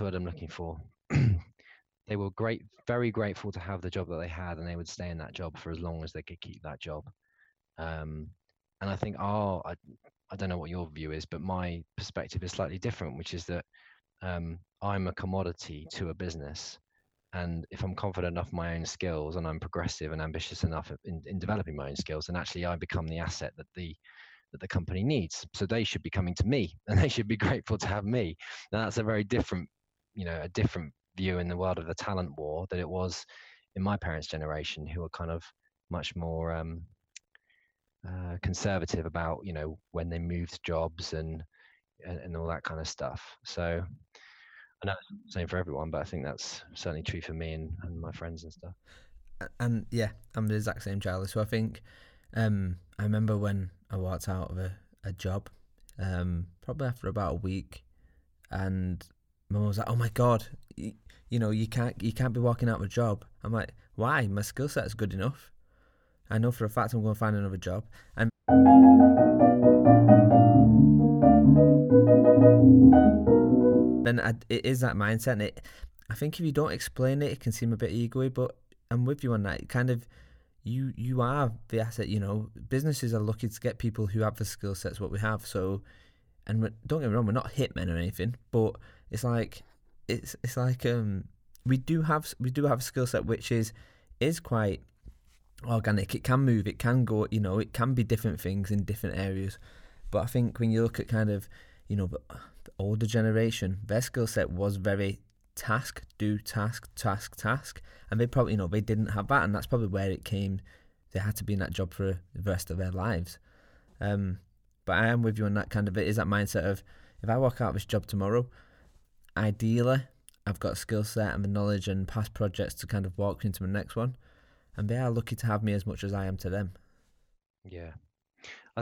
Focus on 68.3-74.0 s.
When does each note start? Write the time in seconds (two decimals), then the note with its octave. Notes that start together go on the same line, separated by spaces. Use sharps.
68.48 F1 D#5 F#5
68.65 F5 G#5
68.71 F2
68.82 F5 G#5
68.94 A#3
69.00 D#5 F#5
69.17 B1 D#5 F#5
69.39 B2 D5 F5
69.62 B1 B4 D#5
69.85 A#1 D5 F5
70.08 G#2 D#5 F#5
70.30 A#1 D5 F5
70.53 D2
70.76 D3
70.99 A#3
71.22 D2 D5 F5
71.44 D3
71.56 B4 D#5
71.67 B3
71.90 A#1 B4
72.07 B4 D#5
72.13 A#2
72.24 B4 D#5
72.36 A#1
72.41 B4 D#5
72.58 F1
72.81 D#2
72.92 D#5 F#5
73.04 G#3
73.26 B1 A#4
73.49 B2
73.60 B4
73.72 B1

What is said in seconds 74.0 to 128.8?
then I, it is that mindset. And it, I think if you don't explain it, it can seem a bit ego but I'm with you on that. Kind of you you are the asset. You know, businesses are lucky to get people who have the skill sets what we have. So, and don't get me wrong, we're not hitmen or anything, but it's like it's it's like um we do have we do have a skill set which is is quite organic. It can move. It can go. You know, it can be different things in different areas. But I think when you look at kind of, you know, the older generation, their skill set was very task, do task, task, task, and they probably, you know, they didn't have that, and that's probably where it came. They had to be in that job for the rest of their lives. Um, but I am with you on that kind of it is that mindset of if I walk out of this job tomorrow, ideally I've got a skill set and the knowledge and past projects to kind of walk into the next one and they are lucky to have me as much as I am to them. Yeah. I